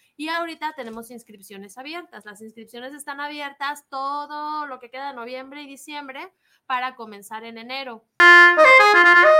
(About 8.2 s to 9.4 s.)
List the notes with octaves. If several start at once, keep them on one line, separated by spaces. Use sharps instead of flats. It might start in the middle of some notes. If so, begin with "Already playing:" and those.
Already playing: F4
D#5
C5
G#4
F4
F4
F4
D#5